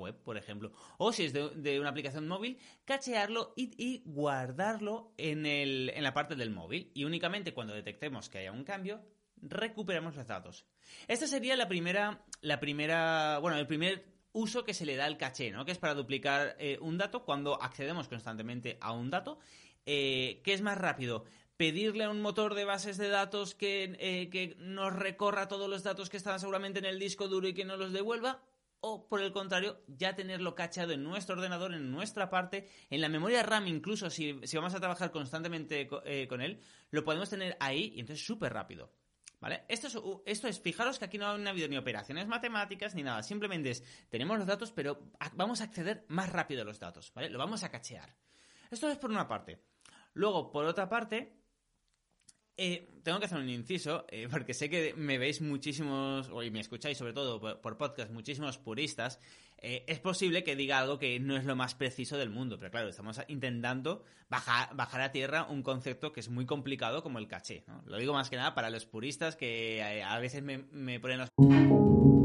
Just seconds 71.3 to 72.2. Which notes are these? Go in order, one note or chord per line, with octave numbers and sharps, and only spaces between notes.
C#3
D#4
G#3
D#2
C#3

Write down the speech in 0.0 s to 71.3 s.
web, por ejemplo, o si es de, una aplicación móvil, cachearlo y, guardarlo en, el, en la parte del móvil. Y únicamente cuando detectemos que haya un cambio, recuperamos los datos. Esta sería la primera, la primera, bueno, el primer uso que se le da al caché, ¿no? Que es para duplicar eh, un dato cuando accedemos constantemente a un dato. Eh, ¿Qué es más rápido? Pedirle a un motor de bases de datos que, eh, que nos recorra todos los datos que están seguramente en el disco duro y que nos los devuelva, o por el contrario, ya tenerlo cachado en nuestro ordenador, en nuestra parte, en la memoria RAM incluso, si, si vamos a trabajar constantemente con él, lo podemos tener ahí y entonces súper rápido. ¿Vale? Esto es, esto es, fijaros que aquí no ha habido ni operaciones matemáticas ni nada, simplemente es, tenemos los datos, pero vamos a acceder más rápido a los datos, ¿vale? Lo vamos a cachear. Esto es por una parte. Luego, por otra parte, eh, tengo que hacer un inciso, eh, porque sé que me veis muchísimos, o me escucháis sobre todo por, podcast, muchísimos puristas. Eh, es posible que diga algo que no es lo más preciso del mundo, pero claro, estamos intentando bajar, a tierra un concepto que es muy complicado como el caché. ¿no? Lo digo más que nada para los puristas que a veces me ponen en los